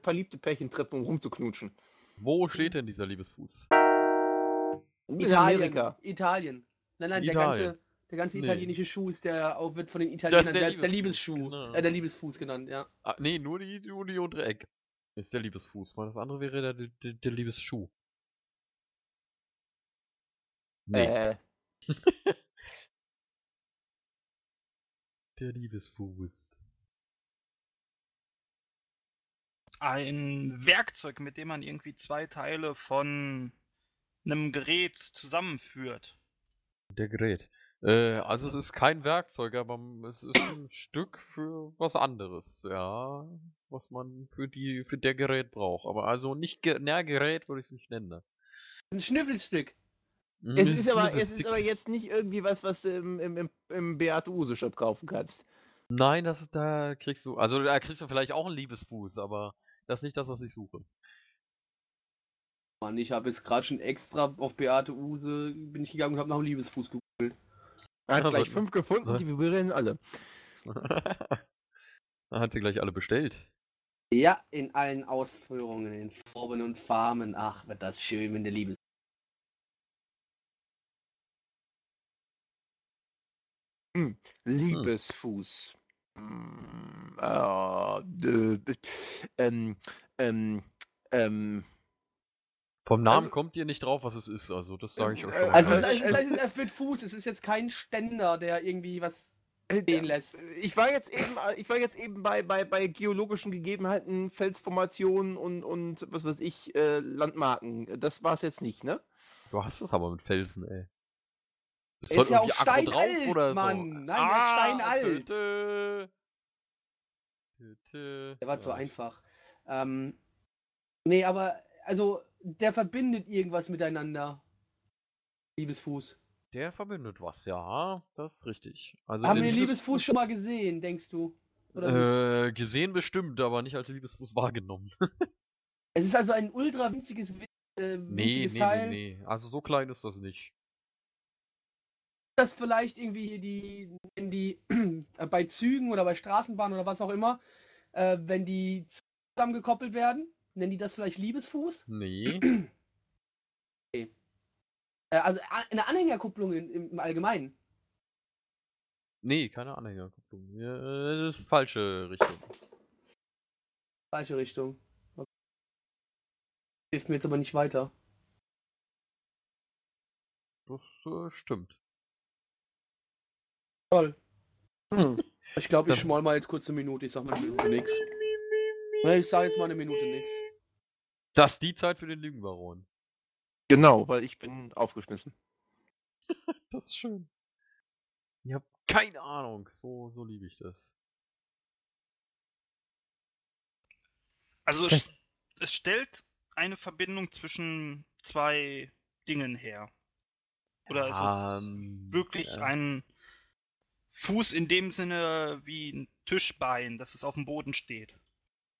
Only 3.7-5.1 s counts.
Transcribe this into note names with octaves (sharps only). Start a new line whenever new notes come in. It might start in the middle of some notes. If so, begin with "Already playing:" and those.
D#4 F#4 A#4 E5 G5 A#5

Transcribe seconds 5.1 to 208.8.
In Italien. Italien. Nein, nein, der Italien. ganze, der ganze Nee. italienische Schuh ist der, auch wird von den Italienern der selbst der Liebesfuß, Liebesschuh, genau. äh, der Liebesfuß genannt, ja. Ah, nee, nur die, nur die untere Eck. Ist der Liebesfuß, weil das andere wäre der, der, der Liebesschuh. Nee, Äh, der Liebesfuß. Ein Werkzeug, mit dem man irgendwie zwei Teile von einem Gerät zusammenführt. Der Gerät. Äh, also es ist kein Werkzeug, aber es ist ein Stück für was anderes, ja. Was man für die, für der Gerät braucht. Aber also nicht, ge na, Gerät würde ich es nicht nennen. ne. Ein Schnüffelstück. es, ist aber, es ist aber jetzt nicht irgendwie was, was du im, im, im, im Beate Use Shop kaufen kannst. Nein, das ist, da kriegst du, also da kriegst du vielleicht auch einen Liebesfuß, aber das ist nicht das, was ich suche. Mann, ich habe jetzt gerade schon extra auf Beate Use bin ich gegangen und habe nach dem Liebesfuß gegoogelt. Er hat gleich fünf gefunden, so- die vibrieren alle. Dann hat sie gleich alle bestellt. Ja, in allen Ausführungen, in Farben und Farben. Ach, wird das schön, wenn der Liebes. Liebesfuß. Hm, äh, äh, ähm, ähm, ähm, Vom Namen Also- kommt ihr nicht drauf, was es ist, also das sage ich euch Äh, schon. Also, es, Äh, ist, es, ist, es ist mit Fuß, es ist jetzt kein Ständer, der irgendwie was äh, stehen lässt. Ich war jetzt eben, ich war jetzt eben bei, bei, bei geologischen Gegebenheiten, Felsformationen und, und was weiß ich, äh, Landmarken. Das war es jetzt nicht, ne? Du hast es aber mit Felsen, ey. Ist, Ist ja auch steinalt, oder so? Mann. Nein, der ist steinalt. tü, tü. Tü. Der war zu einfach. Ähm, nee, aber, also, der verbindet irgendwas miteinander. Liebesfuß. Der verbindet was, ja, das ist richtig. Also Haben wir den Liebesfuß schon mal gesehen, denkst du? Äh, gesehen bestimmt, aber nicht als Liebesfuß wahrgenommen. Es ist also ein ultra winziges, wi- äh, nee, winziges nee, Teil. nee, nee. Also so klein ist das nicht. Das vielleicht irgendwie die, wenn die äh, bei Zügen oder bei Straßenbahnen oder was auch immer, äh, wenn die zusammengekoppelt werden, nennen die das vielleicht Liebesfuß? Nee. Äh, also eine Anhängerkupplung im, im Allgemeinen. nee, keine Anhängerkupplung. Ja, äh, das ist falsche Richtung. Falsche Richtung. Okay. Hilft mir jetzt aber nicht weiter. Das äh, stimmt. Toll. Hm. Ich glaube, ich Dann- schmoll mal jetzt kurz eine Minute. Ich sag mal eine Minute nix. Nee, Ich sag jetzt mal eine Minute nix. Das ist die Zeit für den Lügenbaron. Genau, weil ich bin aufgeschmissen. Das ist schön. Ich hab keine Ahnung. So, so liebe ich das. Also es, es stellt eine Verbindung zwischen zwei Dingen her. Oder ist es Ähm, wirklich ja. ein Fuß in dem Sinne wie ein Tischbein, dass es auf dem Boden steht?